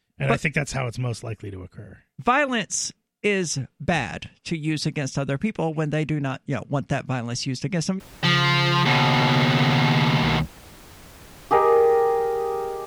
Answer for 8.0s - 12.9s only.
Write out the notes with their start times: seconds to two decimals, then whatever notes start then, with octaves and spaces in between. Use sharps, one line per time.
8.23 C#3 F3
8.86 D#2 B2
10.22 C2
11.51 G4 G#4 A#4 D#5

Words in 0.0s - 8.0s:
And I think that's how it's most likely to occur. violence is bad to use against other people when they do not you know, want that violence used against them.